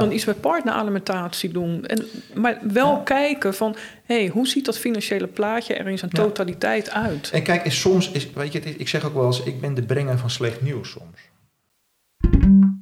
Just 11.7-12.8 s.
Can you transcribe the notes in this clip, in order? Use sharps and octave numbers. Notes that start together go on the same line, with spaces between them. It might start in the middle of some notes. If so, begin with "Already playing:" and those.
F4
C#4
G3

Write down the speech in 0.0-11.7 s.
dan iets met partneralimentatie doen. En, maar wel ja. kijken van, hé, hey, hoe ziet dat financiële plaatje er in zijn totaliteit uit? En kijk, is soms, is, weet je, ik zeg ook wel eens, ik ben de brenger van slecht nieuws soms.